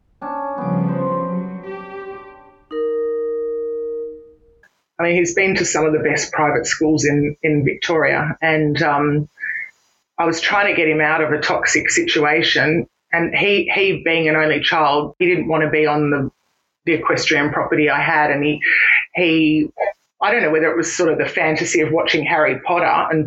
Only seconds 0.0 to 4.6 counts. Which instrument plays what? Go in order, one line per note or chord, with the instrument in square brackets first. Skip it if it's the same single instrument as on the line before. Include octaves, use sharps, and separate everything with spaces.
[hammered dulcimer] C#4 D4 A5
[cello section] C#3 F3 G3 [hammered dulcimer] B3 D6
[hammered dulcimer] C5
[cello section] F#3
G4
[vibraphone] D#4 A#4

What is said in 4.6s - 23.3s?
I mean, he's been to some of the best private schools in, in Victoria, and um, I was trying to get him out of a toxic situation. And he, he being an only child, he didn't want to be on the, the equestrian property I had, and he, he I don't know whether it was sort of the fantasy of watching Harry Potter and